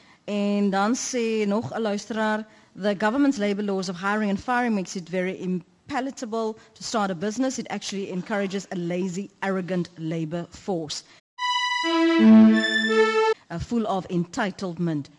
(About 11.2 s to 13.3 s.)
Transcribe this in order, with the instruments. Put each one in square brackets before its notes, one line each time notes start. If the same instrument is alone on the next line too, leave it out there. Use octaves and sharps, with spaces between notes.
[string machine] B5
E4
A3
A6
A4